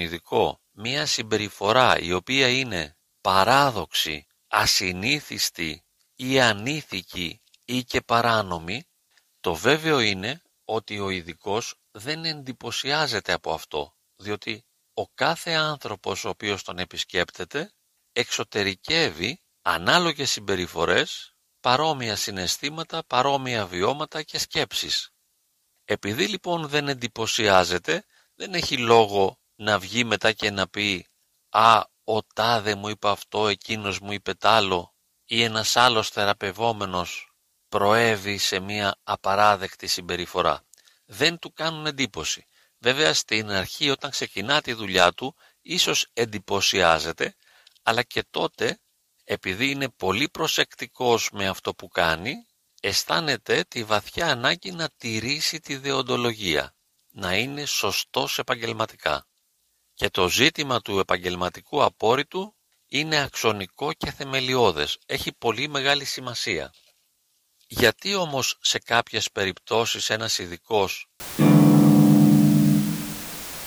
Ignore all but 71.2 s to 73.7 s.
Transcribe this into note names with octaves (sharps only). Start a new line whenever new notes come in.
D#2 G#2 D3 E3